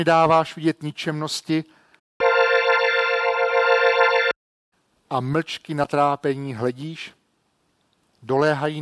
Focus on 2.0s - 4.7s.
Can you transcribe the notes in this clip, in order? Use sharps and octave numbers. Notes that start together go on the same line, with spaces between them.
A#4 C5 F5 A5